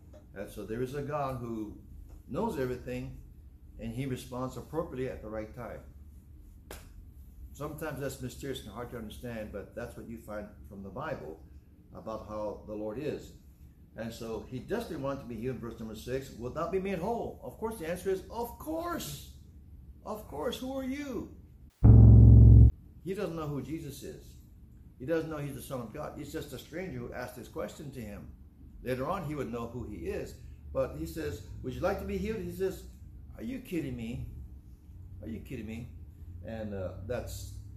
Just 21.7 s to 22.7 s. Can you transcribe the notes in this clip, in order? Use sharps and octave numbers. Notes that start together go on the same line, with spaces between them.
C2 A2 G3 C4